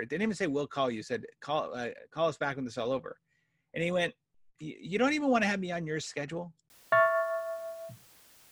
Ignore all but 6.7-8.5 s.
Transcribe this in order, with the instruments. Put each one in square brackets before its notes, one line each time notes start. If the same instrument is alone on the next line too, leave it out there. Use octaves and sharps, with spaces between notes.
[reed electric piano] E5 C#6 F6 A6